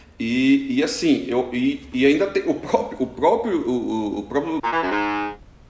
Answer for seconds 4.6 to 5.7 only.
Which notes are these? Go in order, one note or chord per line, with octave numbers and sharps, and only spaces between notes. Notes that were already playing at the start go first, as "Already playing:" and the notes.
A#2
E3
F#2
G#2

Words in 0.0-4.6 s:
E, e assim, eu, e, e ainda tem o próprio, o, próprio, o, o, próprio